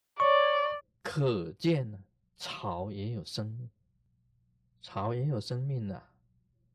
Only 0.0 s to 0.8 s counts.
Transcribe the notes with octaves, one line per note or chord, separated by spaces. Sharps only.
C#5 D5 C#6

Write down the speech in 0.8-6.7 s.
可见呢，草也有生命，草也有生命啊，